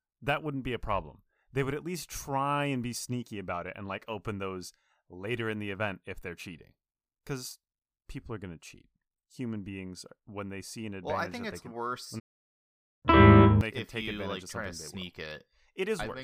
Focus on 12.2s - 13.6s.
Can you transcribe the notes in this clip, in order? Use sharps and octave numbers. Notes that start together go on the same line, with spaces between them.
D#2 G#2 G3 E4